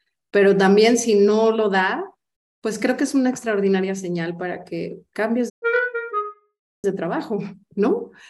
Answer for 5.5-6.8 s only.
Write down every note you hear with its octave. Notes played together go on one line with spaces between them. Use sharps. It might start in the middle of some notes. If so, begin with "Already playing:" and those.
A#4
B4
A#4
G#4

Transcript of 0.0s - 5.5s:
pero también si no lo da, pues creo que es una extraordinaria señal para que cambies